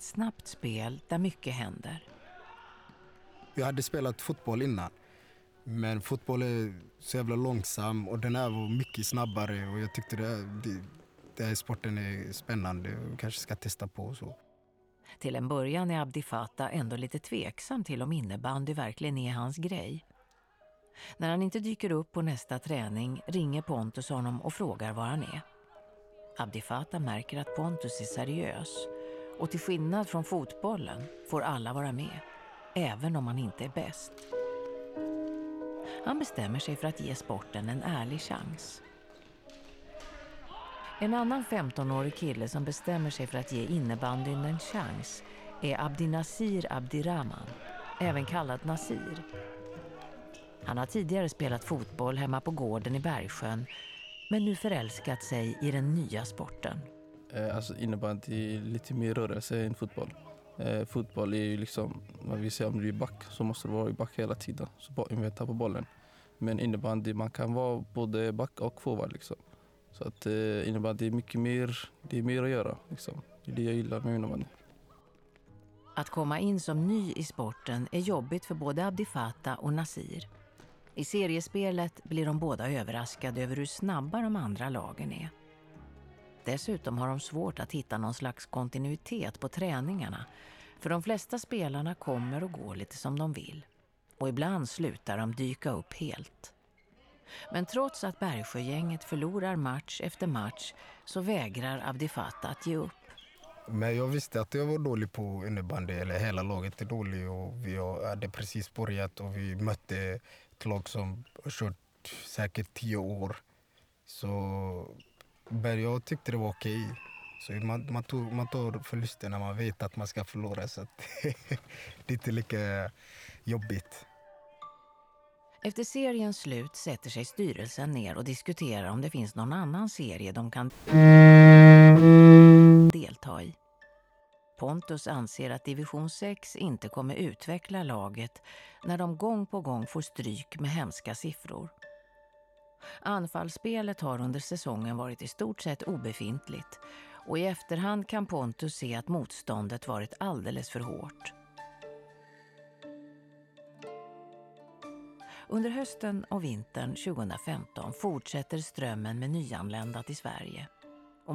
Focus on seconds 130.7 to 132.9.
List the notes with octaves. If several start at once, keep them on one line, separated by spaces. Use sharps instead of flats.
D#3
E3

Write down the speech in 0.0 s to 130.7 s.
snabbt spel där mycket händer. Jag hade spelat fotboll innan. Men fotboll är så jävla långsam och den här var mycket snabbare och jag tyckte det, det, den här sporten är spännande och kanske ska testa på. Så. Till en början är Abdi Fattah ändå lite tveksam till om innebandy verkligen är hans grej. När han inte dyker upp på nästa träning ringer Pontus honom och frågar var han är. Abdi Fattah märker att Pontus är seriös och till skillnad från fotbollen får alla vara med, även om man inte är bäst. Han bestämmer sig för att ge sporten en ärlig chans. En annan 15-årig kille som bestämmer sig för att ge innebandyn en chans är Abdinazir Abdirahman, även kallad Nasir. Han har tidigare spelat fotboll hemma på gården i Bergsjön men nu förälskat sig i den nya sporten. Eh, alltså innebandy är lite mer rörelse än fotboll. Eh, fotboll är ju liksom, man vill säga om du är back så måste du vara i back hela tiden. Så vänta på bollen. Men innebandy, man kan vara både back och forward liksom. Så att eh, innebandy är mycket mer, det är mer att göra liksom. Det är det jag gillar med innebandy. Att komma in som ny i sporten är jobbigt för både Abdifata och Nasir. I seriespelet blir de båda överraskade över hur snabba de andra lagen är. Dessutom har de svårt att hitta någon slags kontinuitet på träningarna för de flesta spelarna kommer och går lite som de vill. Och ibland slutar de dyka upp helt. Men trots att Bergsjögänget förlorar match efter match så vägrar Abdifata att ge upp. Men jag visste att jag var dålig på innebandy, eller hela laget är dåligt och vi hade precis börjat och vi mötte ett lag som har kört säkert tio år. Så jag tyckte det var okej. Så man, man, tog, man tar förluster när man vet att man ska förlora. Så det är inte lika jobbigt. Efter seriens slut sätter sig styrelsen ner och diskuterar om det finns någon annan serie de kan